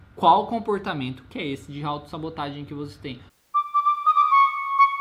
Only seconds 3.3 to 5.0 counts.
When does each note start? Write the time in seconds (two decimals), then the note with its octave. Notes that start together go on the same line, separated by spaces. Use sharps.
3.54 D6
3.75 D6
3.85 D6
4.06 D#6
4.16 D6
4.31 C#6
4.78 C#6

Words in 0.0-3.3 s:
qual comportamento que é esse de autossabotagem que você tem.